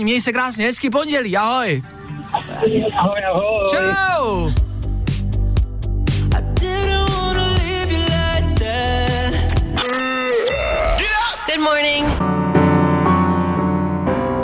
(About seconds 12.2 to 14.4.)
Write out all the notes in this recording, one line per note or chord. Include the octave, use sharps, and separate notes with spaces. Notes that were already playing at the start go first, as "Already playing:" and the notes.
Already playing: F2 D3 F#3 D6
F2 D3 F#3
F2 D3 F#3 C#6
F2 D3 F#3
B1 B2 G3 C4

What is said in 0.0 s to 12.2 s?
Měj se krásně, hezký pondělí, ahoj. Ahoj, ahoj. Čau. Good morning.